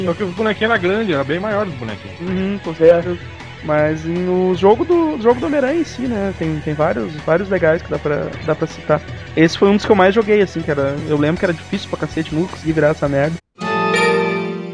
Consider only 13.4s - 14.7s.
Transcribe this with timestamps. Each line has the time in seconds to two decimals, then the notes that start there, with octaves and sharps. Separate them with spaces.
13.61 A2 F3 G3 A3 G4 G#4 A5 D#6
13.94 A#4 D7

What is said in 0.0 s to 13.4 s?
Só que os bonequinhos eram grandes, era bem maior os bonequinhos. Uhum, com certeza. Mas no jogo do jogo do Homem-Aranha em si, né? Tem, tem vários, vários legais que dá pra, dá pra citar. Esse foi um dos que eu mais joguei, assim, que era. Eu lembro que era difícil pra cacete, nunca consegui virar essa merda.